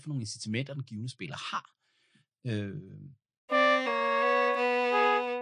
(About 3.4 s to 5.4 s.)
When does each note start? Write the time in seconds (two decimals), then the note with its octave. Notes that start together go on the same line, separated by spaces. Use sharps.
3.51 C4 D5
3.86 A#3 C#5
4.22 B3
4.57 B3
4.93 G#4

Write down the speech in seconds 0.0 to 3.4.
for nogle incitamenter, den givende spiller har. Øh,